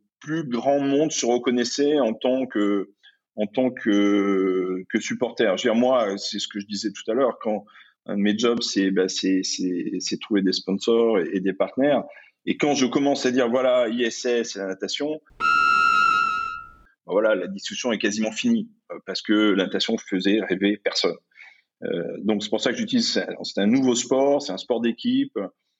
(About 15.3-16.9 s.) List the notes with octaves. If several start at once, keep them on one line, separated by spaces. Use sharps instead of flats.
E6 F6